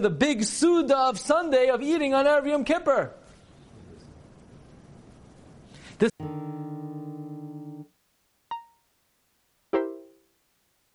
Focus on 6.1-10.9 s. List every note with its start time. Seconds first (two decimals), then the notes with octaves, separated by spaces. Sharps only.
6.20 D3 D#3
8.51 A#5
9.73 E4 G4 A#4 C5 E5